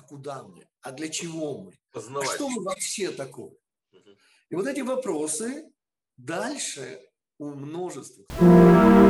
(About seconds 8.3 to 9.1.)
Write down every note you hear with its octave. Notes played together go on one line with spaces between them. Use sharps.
F3 G3 A#3 E4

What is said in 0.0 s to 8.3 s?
куда мы, а для чего мы, Познавать. а что мы вообще такое. Угу. И вот эти вопросы дальше у множества, к